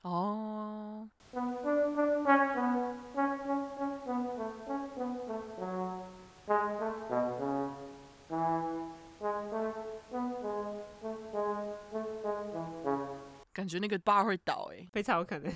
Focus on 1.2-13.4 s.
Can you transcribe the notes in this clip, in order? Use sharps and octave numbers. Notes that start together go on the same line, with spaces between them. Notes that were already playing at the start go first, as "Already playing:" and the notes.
B3
D4
D4
C#4
B3
C#4
C#4
C#4
B3
A3
C#4
B3
A3
F#3
G#3
A3
B2
C#3
E3
G#3
A3
B3
G#3
A3
G#3
A3
G#3
E3
C#3